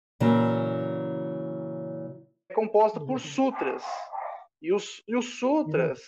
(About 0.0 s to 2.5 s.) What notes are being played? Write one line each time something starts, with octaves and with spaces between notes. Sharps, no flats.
A#2 C#3 E3 F#3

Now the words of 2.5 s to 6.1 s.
composta por uhum. sutras. E os, e os sutras,